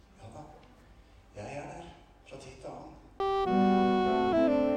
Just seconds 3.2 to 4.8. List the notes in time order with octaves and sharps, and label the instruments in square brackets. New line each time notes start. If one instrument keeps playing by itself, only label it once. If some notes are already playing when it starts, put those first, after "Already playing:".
Already playing: [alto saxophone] G4
[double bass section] G3 B3 [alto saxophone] F#4
[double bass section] A3 C4
[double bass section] A3 C4 [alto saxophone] E4
[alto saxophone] D4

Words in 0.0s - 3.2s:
Ja da. Jeg er der fra tid til annen